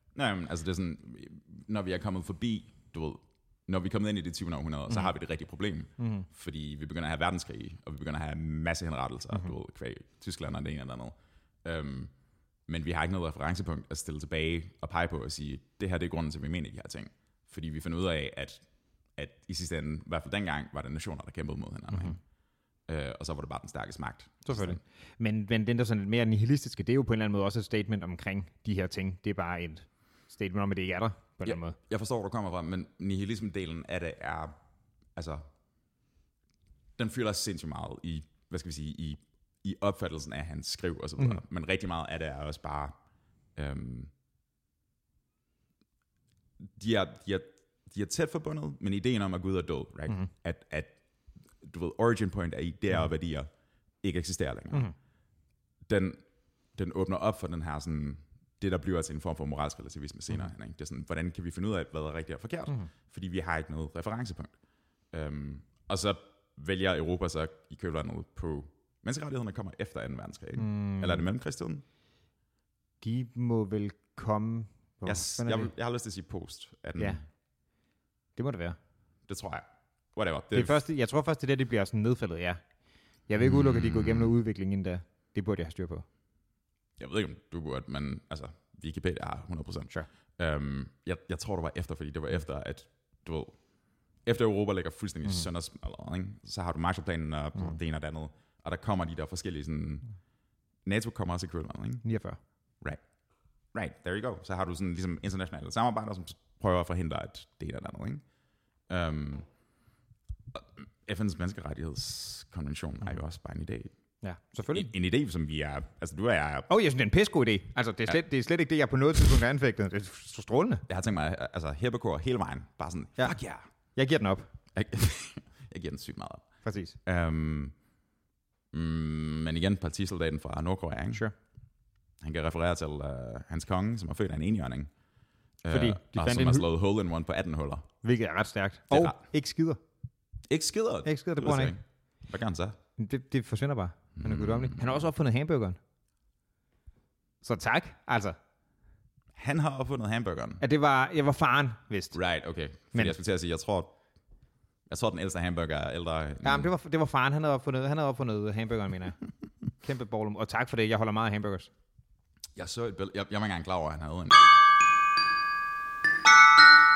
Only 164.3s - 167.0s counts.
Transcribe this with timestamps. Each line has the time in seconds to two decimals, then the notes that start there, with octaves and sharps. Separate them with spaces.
164.31 D6 D#6 G6 G#6 C#7 F#7
164.81 D#7
165.17 G#6
166.04 A6
166.25 A5 D6 E6 F#6 B6 C#7
166.58 F6 F#6 A#6